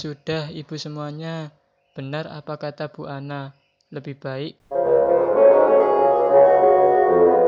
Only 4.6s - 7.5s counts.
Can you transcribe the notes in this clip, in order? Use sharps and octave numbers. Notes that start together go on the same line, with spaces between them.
C#3 F3
C#2
C#3 F3
G#2
F#3 A3 C#4
G#2
F#3 A3 C#4
C#2 G#4
C#3 F#3
C#2
C#3 F#3
C#2 F#4
C#3 G#3
C#2
C#3 G#3
F2
F3 G#3 B3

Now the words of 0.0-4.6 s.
sudah ibu semuanya. Benar apa kata Bu Ana, lebih baik